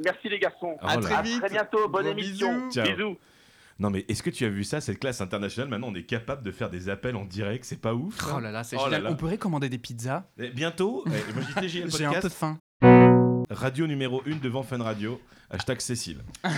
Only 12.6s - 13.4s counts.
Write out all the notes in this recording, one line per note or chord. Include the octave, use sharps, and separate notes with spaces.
B2 F#3 B3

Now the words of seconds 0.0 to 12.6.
Merci les garçons. Oh à très là. À vite. très bientôt. Bonne Gros émission. bisous. Ciao. Bisous. Non mais est-ce que tu as vu ça, cette classe internationale, maintenant on est capable de faire des appels en direct, c'est pas ouf Oh là là, c'est Oh génial. là. On pourrait commander des pizzas. Eh, Bientôt, eh, moi J'ai un peu de faim.